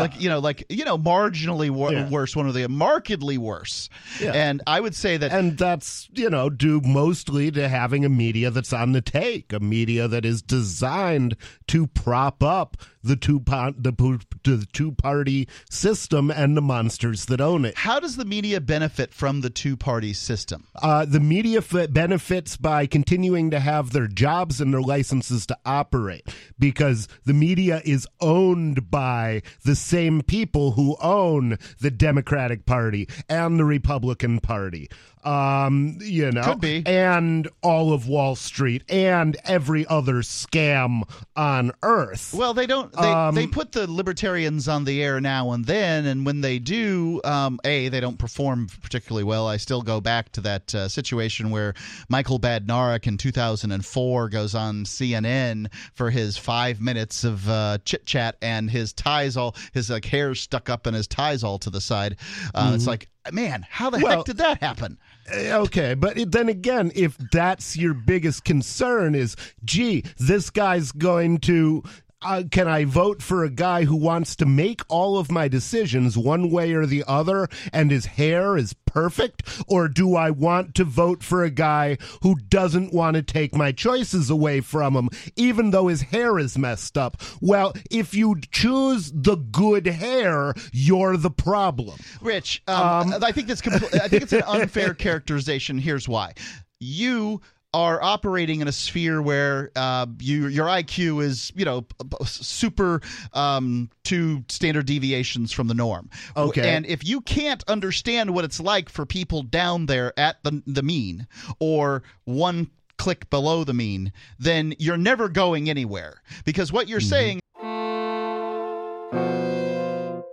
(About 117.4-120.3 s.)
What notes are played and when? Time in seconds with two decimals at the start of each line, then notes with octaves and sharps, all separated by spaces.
117.60 A3 F4 A4
119.12 B2 F3 F#4 B4 C5
119.72 F4